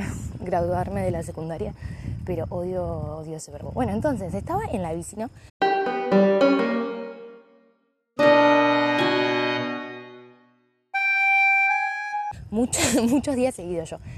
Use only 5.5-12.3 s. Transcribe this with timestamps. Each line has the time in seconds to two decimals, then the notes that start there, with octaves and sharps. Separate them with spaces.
5.62 G4
5.86 B3
6.12 G3
6.41 C#4
6.59 A#3
8.19 B2 D4 A#4 D#5
8.98 F#4 G#5
10.94 G5
11.70 G#5